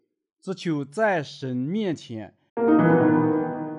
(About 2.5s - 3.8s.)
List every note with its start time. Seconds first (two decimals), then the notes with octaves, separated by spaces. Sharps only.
2.57 A#3
2.68 D#4
2.79 E3
2.90 B3
3.01 D#3